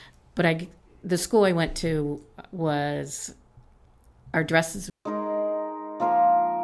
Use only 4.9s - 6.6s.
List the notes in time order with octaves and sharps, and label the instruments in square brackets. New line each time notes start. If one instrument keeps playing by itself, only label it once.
[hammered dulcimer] G#3 D#4 A#4
F3 A#3 F4 A#4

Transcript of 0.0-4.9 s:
But I, the school I went to was our dresses.